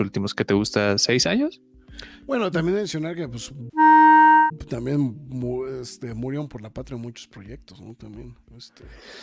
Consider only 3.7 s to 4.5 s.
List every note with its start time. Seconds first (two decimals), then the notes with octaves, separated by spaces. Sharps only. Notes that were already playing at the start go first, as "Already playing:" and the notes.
3.76 D#4